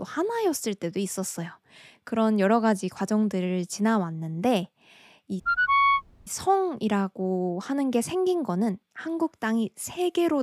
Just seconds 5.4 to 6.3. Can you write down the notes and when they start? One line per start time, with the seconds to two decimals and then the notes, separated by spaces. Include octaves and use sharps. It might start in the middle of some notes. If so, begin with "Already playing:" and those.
5.46 F6
5.57 F#6
5.68 C#6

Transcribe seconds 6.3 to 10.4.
성이라고 하는 게 생긴 거는 한국 땅이 세 개로